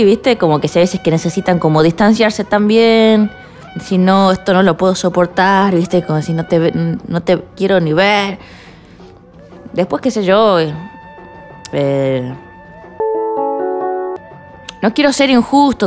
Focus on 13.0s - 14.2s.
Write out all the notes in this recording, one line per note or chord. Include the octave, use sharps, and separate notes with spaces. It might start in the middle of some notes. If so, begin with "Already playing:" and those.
Already playing: A4 C#5
E4
C#4
F#4
F#4